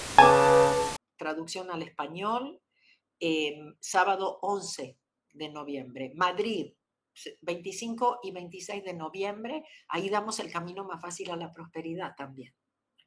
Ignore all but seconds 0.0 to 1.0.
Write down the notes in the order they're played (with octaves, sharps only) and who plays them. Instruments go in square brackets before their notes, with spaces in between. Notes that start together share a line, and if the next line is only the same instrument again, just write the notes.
[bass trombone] C#3 [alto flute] B4 [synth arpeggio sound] G#5 [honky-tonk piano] A5 D6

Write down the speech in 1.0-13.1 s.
traducción al español, sábado 11 de noviembre. Madrid, 25 y 26 de noviembre, ahí damos el camino más fácil a la prosperidad también.